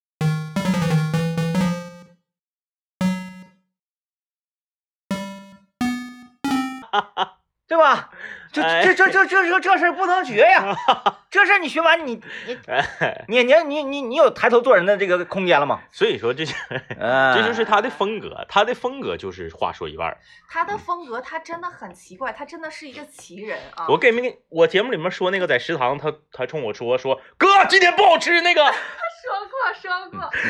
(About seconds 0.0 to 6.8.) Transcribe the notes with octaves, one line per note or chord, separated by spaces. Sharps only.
D#3
G3
F#3
F3
E3
D#3
E3
E3
F#3
F3
F#3
G3
B3
C#4
C4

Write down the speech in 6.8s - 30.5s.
对吧？这这这这这这这事儿不能学呀，这事儿你学完你你 哎，你你你你你有抬头做人的这个空间了吗？所以说这是嗯，这就是他的风格，他的风格就是话说一半儿。他的风格，他真的很奇怪，他真的是一个奇人啊！我给没给我节目里面说那个在食堂，他他冲我说说哥今天不好吃那个，说过说过，